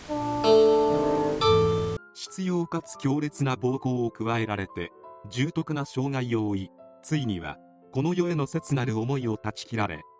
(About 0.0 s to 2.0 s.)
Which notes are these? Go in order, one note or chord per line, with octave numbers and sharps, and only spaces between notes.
A#2 D4
A3
G#2 C3 D#3
F1 E2 G#2 A4 D6